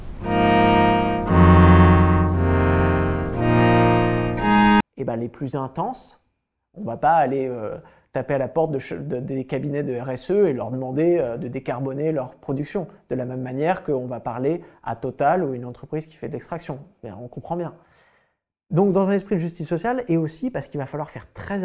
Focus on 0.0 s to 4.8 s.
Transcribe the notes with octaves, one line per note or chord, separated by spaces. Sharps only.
G#2 F3 A#3 D#4
F2 D#3 F#3
F2 C3 D#3 A#3
A#2 F3 A#3 D#4
G#3 D#4 G#4